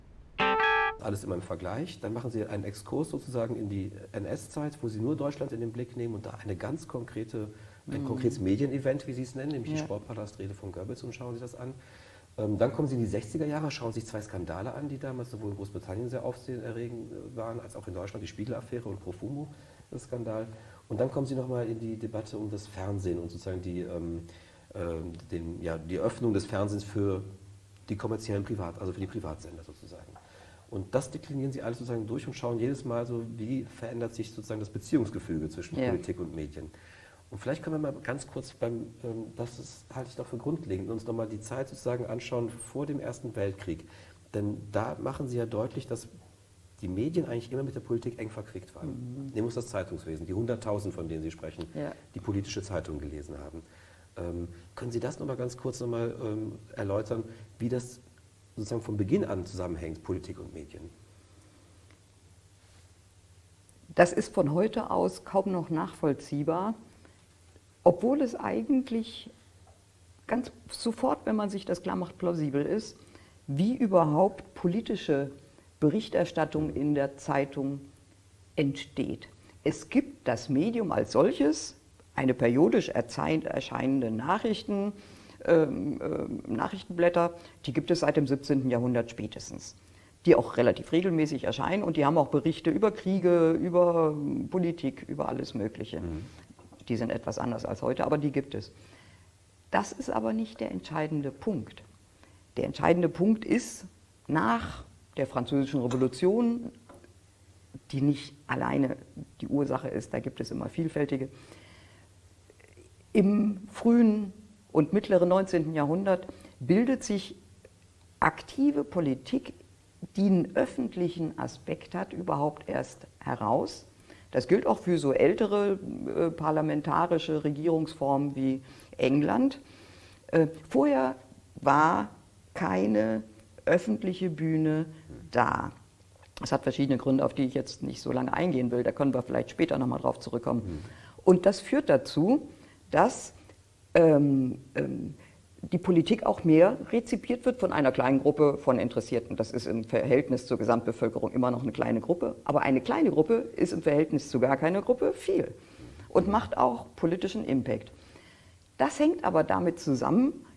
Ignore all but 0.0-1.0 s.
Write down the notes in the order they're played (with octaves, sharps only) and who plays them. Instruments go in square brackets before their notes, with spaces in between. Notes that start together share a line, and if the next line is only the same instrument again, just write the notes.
[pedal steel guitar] G3 C4 G4 [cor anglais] A4
[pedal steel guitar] G4 G#5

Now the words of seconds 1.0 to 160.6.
alles immer im Vergleich. Dann machen Sie einen Exkurs sozusagen in die NS-Zeit, wo Sie nur Deutschland in den Blick nehmen und da eine ganz konkrete, ein mhm. konkretes Medienevent, wie Sie es nennen, nämlich ja. die Sportpalastrede von Goebbels und schauen Sie das an. Ähm, dann kommen Sie in die 60er Jahre, schauen sich zwei Skandale an, die damals sowohl in Großbritannien sehr aufsehenerregend äh, waren, als auch in Deutschland, die Spiegel-Affäre und Profumo-Skandal. Und dann kommen Sie nochmal in die Debatte um das Fernsehen und sozusagen die ähm, ähm, den, ja, die Öffnung des Fernsehens für die kommerziellen Privat, also für die Privatsender sozusagen. Und das deklinieren sie alles sozusagen durch und schauen jedes Mal so, wie verändert sich sozusagen das Beziehungsgefüge zwischen ja. Politik und Medien. Und vielleicht können wir mal ganz kurz beim, ähm, das ist, halte ich noch für grundlegend, uns nochmal die Zeit sozusagen anschauen vor dem Ersten Weltkrieg. Denn da machen sie ja deutlich, dass die Medien eigentlich immer mit der Politik eng verquickt waren. Mhm. Nehmen wir uns das Zeitungswesen, die 100.000, von denen Sie sprechen, ja. die politische Zeitung gelesen haben. Ähm, können Sie das nochmal ganz kurz nochmal ähm, erläutern, wie das sozusagen von Beginn an zusammenhängt, Politik und Medien? Das ist von heute aus kaum noch nachvollziehbar, obwohl es eigentlich ganz sofort, wenn man sich das klar macht, plausibel ist, wie überhaupt politische Berichterstattung in der Zeitung entsteht. Es gibt das Medium als solches, eine periodisch erscheinende Nachrichten, ähm, äh, Nachrichtenblätter, die gibt es seit dem 17. Jahrhundert spätestens, die auch relativ regelmäßig erscheinen und die haben auch Berichte über Kriege, über Politik, über alles Mögliche. Mhm. Die sind etwas anders als heute, aber die gibt es. Das ist aber nicht der entscheidende Punkt. Der entscheidende Punkt ist, nach der Französischen Revolution, die nicht alleine die Ursache ist, da gibt es immer vielfältige, im frühen und mittleren 19. Jahrhundert bildet sich aktive Politik, die einen öffentlichen Aspekt hat, überhaupt erst heraus. Das gilt auch für so ältere äh, parlamentarische Regierungsformen wie England. Äh, vorher war keine öffentliche Bühne da. Das hat verschiedene Gründe, auf die ich jetzt nicht so lange eingehen will. Da können wir vielleicht später nochmal drauf zurückkommen. Mhm. Und das führt dazu, dass ähm, ähm, die Politik auch mehr rezipiert wird von einer kleinen Gruppe von Interessierten. Das ist im Verhältnis zur Gesamtbevölkerung immer noch eine kleine Gruppe. Aber eine kleine Gruppe ist im Verhältnis zu gar keiner Gruppe viel und macht auch politischen Impact. Das hängt aber damit zusammen,